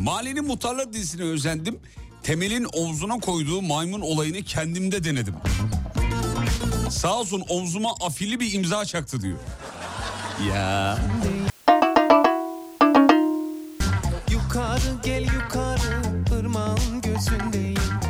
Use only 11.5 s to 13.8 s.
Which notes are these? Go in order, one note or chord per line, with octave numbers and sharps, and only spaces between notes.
D#4 F4
E4 F#4
D#4 F4
D4 E4
E4 F#4
D4 E4
C#4 D#4
D#4 F4